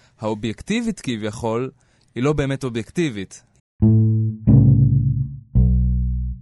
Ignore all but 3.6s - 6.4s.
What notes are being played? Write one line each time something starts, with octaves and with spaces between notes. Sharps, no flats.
A2
C2 A2 C#3
B1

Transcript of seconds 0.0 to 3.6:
האובייקטיבית כביכול, היא לא באמת אובייקטיבית.